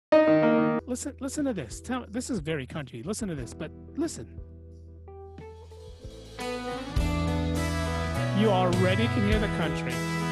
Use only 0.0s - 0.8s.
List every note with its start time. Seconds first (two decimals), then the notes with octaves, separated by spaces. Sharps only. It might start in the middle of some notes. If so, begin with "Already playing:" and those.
0.12 D#4 D#5
0.27 D#3
0.42 A#3
0.58 D#3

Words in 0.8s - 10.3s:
Listen, listen to this. Tell this is very country. Listen to this, but listen. You already can hear the country.